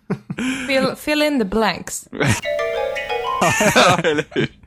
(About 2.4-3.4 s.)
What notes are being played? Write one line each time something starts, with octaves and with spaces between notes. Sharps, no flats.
D5 E5 B6 C#7 F7
A#4 E5 D6 A6 C7 D7
A#4 C5 C#5 G#5
A#6 B6 C#7 D#7 F7 F#7
A#4 B4 F#5 G#5
B5 C6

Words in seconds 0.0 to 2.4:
Fill, fill in the blanks.